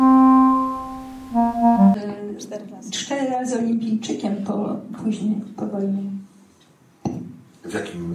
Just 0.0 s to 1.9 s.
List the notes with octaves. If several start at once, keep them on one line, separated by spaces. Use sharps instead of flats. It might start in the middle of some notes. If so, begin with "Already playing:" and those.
Already playing: C4
A#3
A#3
G3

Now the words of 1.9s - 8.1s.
yy, cztery, razy. cztery razy olimpijczykiem po, później, po wojnie. W jakim,